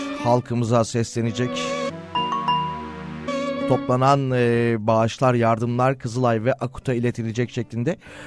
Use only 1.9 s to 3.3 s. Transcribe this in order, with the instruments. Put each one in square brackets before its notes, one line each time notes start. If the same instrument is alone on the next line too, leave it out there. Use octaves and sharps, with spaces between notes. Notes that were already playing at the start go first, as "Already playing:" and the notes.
Already playing: [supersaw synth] F#2 E3 E4
[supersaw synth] D#2 D#3 F#3 A#3 [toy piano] B5
[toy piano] C#6
B5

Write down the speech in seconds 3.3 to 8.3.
Toplanan e, bağışlar, yardımlar Kızılay ve Akut'a iletilecek şeklinde.